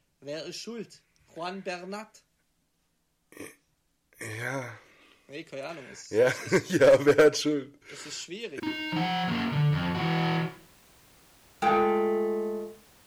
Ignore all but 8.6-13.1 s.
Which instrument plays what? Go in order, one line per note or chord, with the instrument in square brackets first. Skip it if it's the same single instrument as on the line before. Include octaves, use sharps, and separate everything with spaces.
[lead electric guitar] D#4
F3 F#5
F#3 A#3
D3
F2
E3 F#4
[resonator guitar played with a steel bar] G#3 A3 F4 A4 G5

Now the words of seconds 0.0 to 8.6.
wer ist schuld? Juan Bernat. Ja. Nee, keine Ahnung. Es, ja, ist, ja, wer hat schuld? Das ist schwierig.